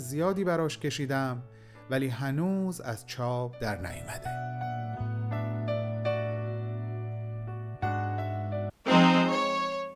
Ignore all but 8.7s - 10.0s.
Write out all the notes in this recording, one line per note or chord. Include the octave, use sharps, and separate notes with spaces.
F3 G#3 C4 D#4 C5
C#5